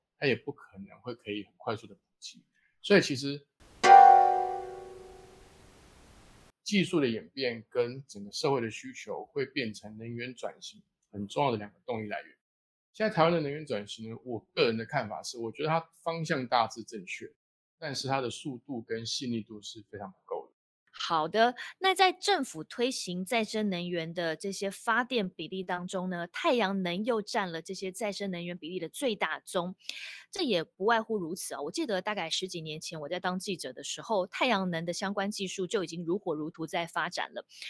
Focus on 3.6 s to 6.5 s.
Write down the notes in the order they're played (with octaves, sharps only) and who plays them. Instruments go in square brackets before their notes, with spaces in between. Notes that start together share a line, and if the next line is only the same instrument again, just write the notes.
[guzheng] F#4 G4 A#4 B4 D5 F5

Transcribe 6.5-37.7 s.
技术的演变跟整个社会的需求会变成能源转型很重要的两个动力来源。现在台湾的能源转型呢，我个人的看法是，我觉得它方向大致正确，但是它的速度跟细腻度是非常不够的。好的，那在政府推行再生能源的这些发电比例当中呢，太阳能又占了这些再生能源比例的最大宗。这也不外乎如此啊！我记得大概十几年前我在当记者的时候，太阳能的相关技术就已经如火如荼在发展了。